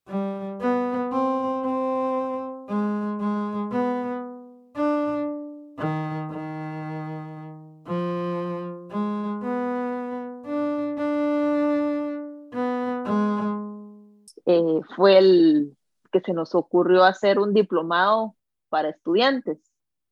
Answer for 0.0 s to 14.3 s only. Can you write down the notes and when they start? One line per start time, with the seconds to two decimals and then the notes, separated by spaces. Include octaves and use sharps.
0.08 G3
0.60 B3
1.13 C4
1.64 C4
2.68 G#3
3.20 G#3
3.72 B3
4.76 D4
5.79 D#3
6.31 D#3
7.87 F3
8.90 G#3
9.43 B3
10.46 D4
10.98 D4
12.54 B3
13.05 G#3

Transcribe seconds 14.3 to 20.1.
Eh, fue el que se nos ocurrió hacer un diplomado para estudiantes